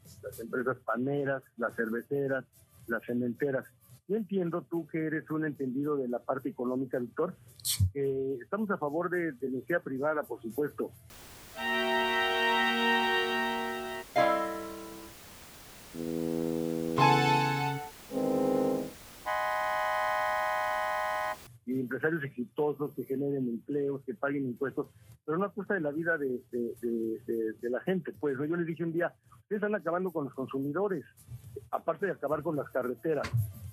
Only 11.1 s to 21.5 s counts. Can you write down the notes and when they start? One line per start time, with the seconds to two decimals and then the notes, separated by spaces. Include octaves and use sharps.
11.56 A#3 F#4 E5 G5 A#5
14.16 G3 C4 E4 A4 D#5 F5
15.94 E2
16.98 C#3 A4 F#5 G#5 A5 C6
18.12 E2 D#3 G#3 C4 A#4 B4
19.26 D#5 F#5 G#5 B5 C6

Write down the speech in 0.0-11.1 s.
las empresas paneras, las cerveceras, las cementeras. Yo entiendo tú que eres un entendido de la parte económica, Víctor. estamos a favor de, de la energía privada, por supuesto,